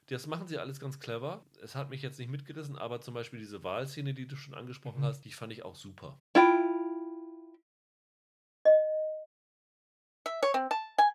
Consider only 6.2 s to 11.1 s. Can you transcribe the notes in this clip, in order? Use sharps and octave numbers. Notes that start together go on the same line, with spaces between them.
E4 F4 G5
D#5
E5
C#5
C4
A5
G#5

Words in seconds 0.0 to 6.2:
Das machen sie alles ganz clever. Es hat mich jetzt nicht mitgerissen, aber zum Beispiel diese Wahlszene, die du schon angesprochen hast, die fand ich auch super.